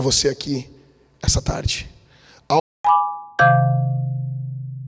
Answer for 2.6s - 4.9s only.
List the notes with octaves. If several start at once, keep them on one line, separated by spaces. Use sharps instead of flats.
G#5 B5 D6
C3 D#3 F5 D6 G6 G#6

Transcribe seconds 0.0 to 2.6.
você aqui essa tarde. Há